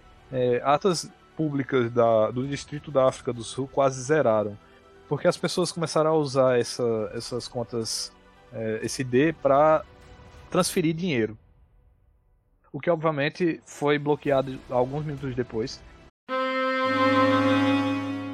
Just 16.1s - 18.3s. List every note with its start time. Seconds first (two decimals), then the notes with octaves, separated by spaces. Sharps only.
16.29 C4
16.87 G#2 C#4